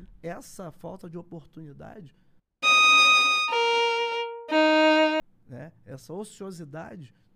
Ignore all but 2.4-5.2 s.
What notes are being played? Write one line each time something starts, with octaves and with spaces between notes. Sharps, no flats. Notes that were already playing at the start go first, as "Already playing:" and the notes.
D#6
A#4
D#4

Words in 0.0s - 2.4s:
Essa falta de oportunidade,